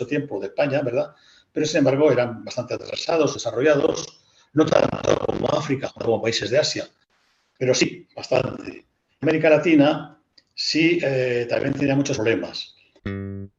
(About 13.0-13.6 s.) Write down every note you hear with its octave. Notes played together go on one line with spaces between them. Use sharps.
G2